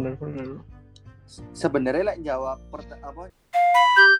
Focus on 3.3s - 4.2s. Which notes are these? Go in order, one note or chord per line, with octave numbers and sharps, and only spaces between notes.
F5
B5
G4 G6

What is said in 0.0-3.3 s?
bener. sebenarnya lek jawab apa